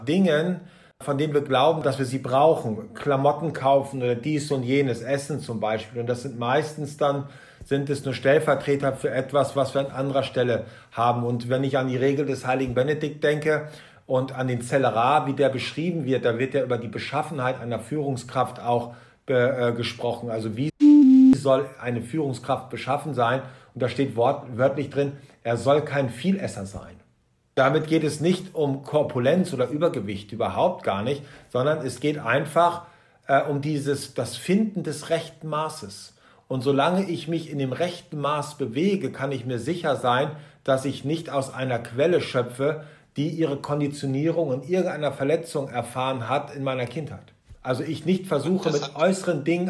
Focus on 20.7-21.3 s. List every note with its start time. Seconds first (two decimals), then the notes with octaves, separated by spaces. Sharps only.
20.81 D4
21.03 C4